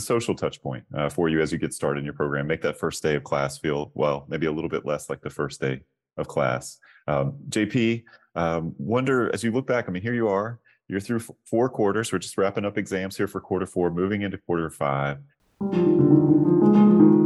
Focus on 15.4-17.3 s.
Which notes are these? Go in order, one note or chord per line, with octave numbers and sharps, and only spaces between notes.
G3
F3
D#3
D3
D#3
D#3
F3
G#3
G#3
F3
D#3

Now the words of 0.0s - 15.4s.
social touch point uh, for you as you get started in your program. Make that first day of class feel, well, maybe a little bit less like the first day of class. Um, JP, um, wonder as you look back, I mean, here you are, you're through four quarters. We're just wrapping up exams here for quarter four, moving into quarter five.